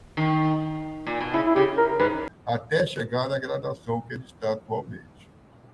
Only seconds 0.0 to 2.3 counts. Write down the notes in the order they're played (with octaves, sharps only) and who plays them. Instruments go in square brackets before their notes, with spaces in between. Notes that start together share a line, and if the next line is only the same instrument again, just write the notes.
[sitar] D#3
A#2
B2
[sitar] C#3 [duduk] E4
[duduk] E4
[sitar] C#3 [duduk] G4
[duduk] A#4
[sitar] G#2 [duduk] B4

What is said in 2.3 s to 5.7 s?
até chegar na gradação que ele está atualmente.